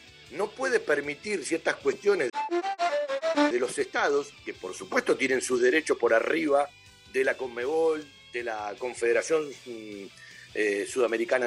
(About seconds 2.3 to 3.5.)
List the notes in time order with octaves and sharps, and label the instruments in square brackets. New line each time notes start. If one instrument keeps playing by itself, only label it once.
[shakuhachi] A5
F4
G5
F5
D5
C#5
E5
D4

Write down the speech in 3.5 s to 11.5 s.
de los estados, que por supuesto tienen sus derechos por arriba de la Conmebol, de la Confederación mm, eh, Sudamericana